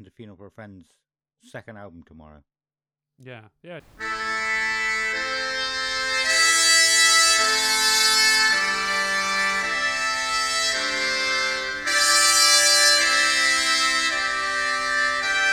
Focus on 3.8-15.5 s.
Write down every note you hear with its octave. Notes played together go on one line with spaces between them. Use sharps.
A3 E4 A4
C4 A4 C5
E4 A4 E5
A3 C4 A4
G3 E4 A4 D5
C4 A4 E5
A3 D4 G4 C5
E4 G4 D5 G5
C4 E4 C5 E5
C4 G4 D5
D4 A4 E5 G5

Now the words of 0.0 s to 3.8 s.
to Funeral for a Friend's second album tomorrow. Yeah. Yeah,